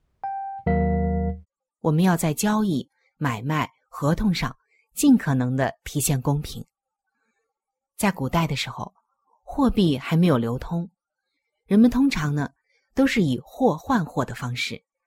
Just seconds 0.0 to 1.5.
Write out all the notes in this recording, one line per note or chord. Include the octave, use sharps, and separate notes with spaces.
G5
D#2 F#3 A#4 F5 B6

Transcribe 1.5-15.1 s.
我们要在交易、买卖、合同上尽可能的体现公平。在古代的时候，货币还没有流通，人们通常呢都是以货换货的方式。